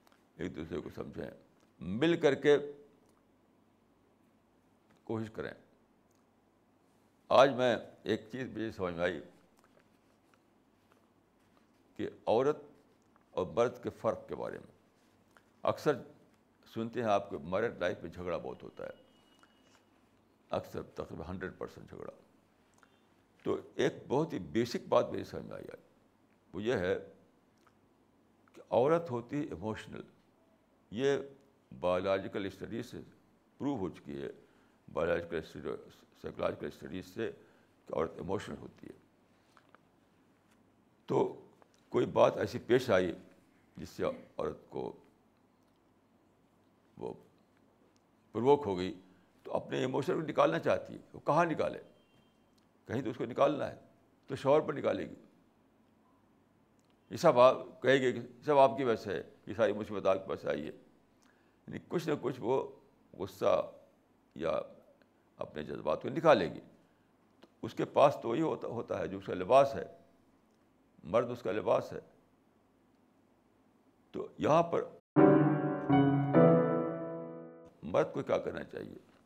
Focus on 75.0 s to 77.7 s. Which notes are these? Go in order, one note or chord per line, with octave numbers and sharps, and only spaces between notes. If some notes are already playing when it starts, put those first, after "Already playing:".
D3 D#3 G3 C#4 F#4 D5
C#3 F#5
E3 B3 E4 A4 C#5 D5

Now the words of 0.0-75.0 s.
ایک دوسرے کو سمجھیں۔ مل کر کے کوشش کریں۔ آج میں ایک چیز مجھے سمجھ میں آئی کہ عورت اور مرد کے فرق کے بارے میں۔ اکثر سنتے ہیں آپ کے میرڈ لائف میں جھگڑا بہت ہوتا ہے۔ اکثر تقریباً ہنڈریڈ پرسینٹ جھگڑا۔ تو ایک بہت ہی بیسک بات میری سمجھ میں آئی آئی وہ یہ ہے کہ عورت ہوتی ہے ایموشنل یہ بایولوجیکل اسٹڈیز سے پروو ہو چکی ہے بایولوجیکل سائیکولوجیکل اسٹڈیز سے کہ عورت ایموشنل ہوتی ہے۔ تو کوئی بات ایسی پیش آئی جس سے عورت کو وہ پروک ہو گئی تو اپنے ایموشن کو نکالنا چاہتی ہے، وہ کہاں نکالے؟ کہیں تو اس کو نکالنا ہے، تو شوہر پر نکالے گی۔ یہ سب آپ کہے گے کہ سب آپ کی وجہ سے ہے، یہ ساری مصیبت آپ کے پاس آئی ہے یعنی کچھ نہ کچھ وہ غصہ یا اپنے جذبات کو نکالے گی۔ تو اس کے پاس تو وہی ہوتا ہوتا ہے جو اس کا لباس ہے۔ مرد اس کا لباس ہے۔ تو یہاں پر